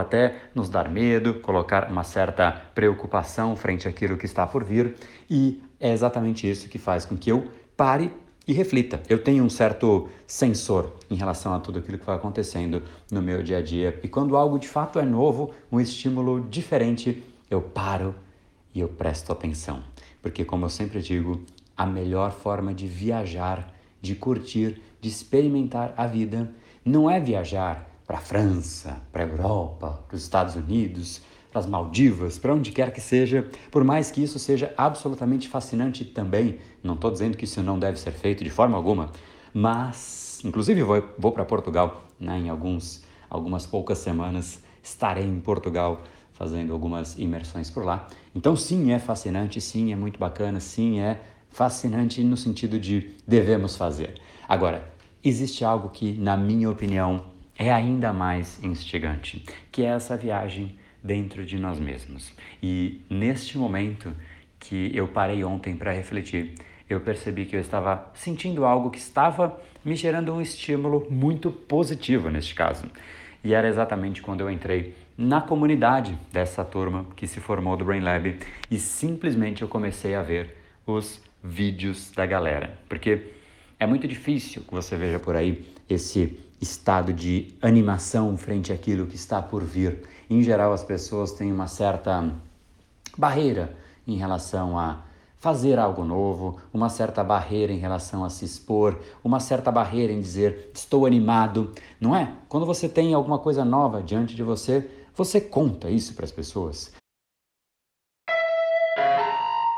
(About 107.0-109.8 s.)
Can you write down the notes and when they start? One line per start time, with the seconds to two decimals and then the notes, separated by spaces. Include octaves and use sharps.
108.29 E5
108.98 G#4 F5
109.18 A5 A#5